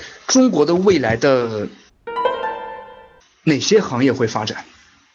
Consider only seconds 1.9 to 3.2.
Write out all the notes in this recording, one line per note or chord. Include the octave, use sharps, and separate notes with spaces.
A#4
B5
C5
A#4
A5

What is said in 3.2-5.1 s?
哪些行业会发展？